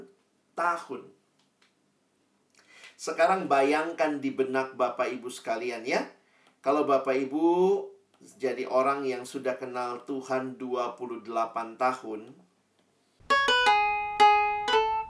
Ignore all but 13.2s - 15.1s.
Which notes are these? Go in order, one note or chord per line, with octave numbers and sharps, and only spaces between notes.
C#5
B4
G#4
G#4
B4
A4